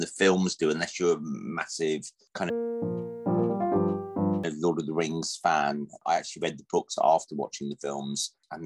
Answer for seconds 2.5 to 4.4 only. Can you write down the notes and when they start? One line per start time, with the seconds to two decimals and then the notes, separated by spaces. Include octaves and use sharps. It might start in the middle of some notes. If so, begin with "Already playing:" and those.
Already playing: A#3
2.81 A#2 F3
3.26 A#2 F3 G3
3.38 A#3
3.49 G3
3.60 F4
3.71 G2 F3 G4
4.16 G2 F3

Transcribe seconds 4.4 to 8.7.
of Lord of the Rings fan. I actually read the books after watching the films, and